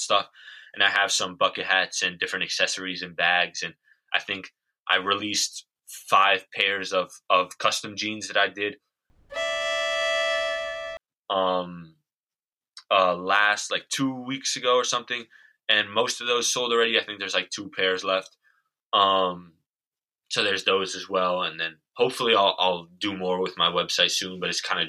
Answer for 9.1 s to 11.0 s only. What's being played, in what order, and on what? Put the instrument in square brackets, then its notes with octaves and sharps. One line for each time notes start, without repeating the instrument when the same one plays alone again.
[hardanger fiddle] D5 E5